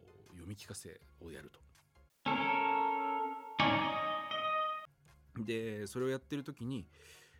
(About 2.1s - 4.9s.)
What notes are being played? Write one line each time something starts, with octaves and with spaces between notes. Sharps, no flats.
C#4 A4 A#4 C#5
C#4 D#4 C#5 D5 G#5
D#5
D#5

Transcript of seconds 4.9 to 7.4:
でそれをやってる時に